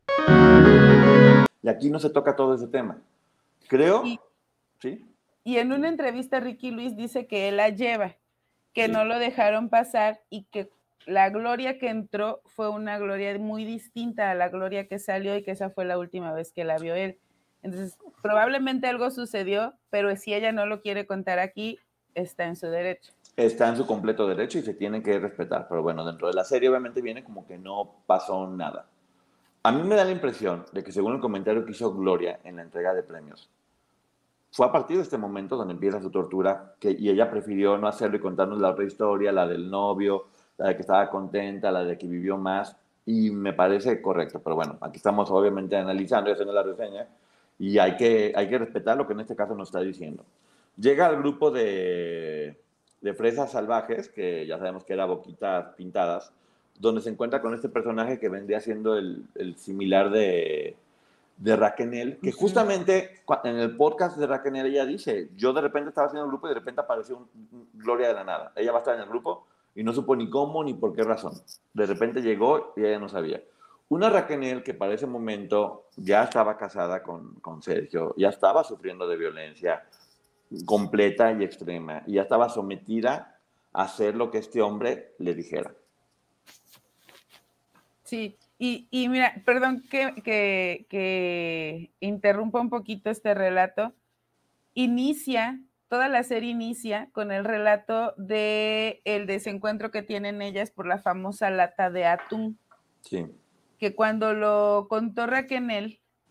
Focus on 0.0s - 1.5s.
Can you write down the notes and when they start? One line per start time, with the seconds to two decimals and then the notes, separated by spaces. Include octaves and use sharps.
0.09 C#5
0.18 D#4
0.27 D#2 D#3 F#3 A#3 C#4 F#4
0.65 C#3 G#3 B3 G#4
0.78 F#4
0.89 A#4
1.02 C#3 G#3 B3 C#5
1.15 B4
1.27 A#4